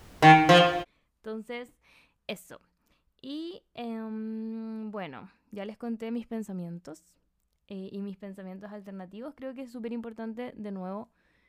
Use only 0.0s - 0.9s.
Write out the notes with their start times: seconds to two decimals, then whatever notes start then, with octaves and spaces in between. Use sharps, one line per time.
0.22 D#3
0.49 F3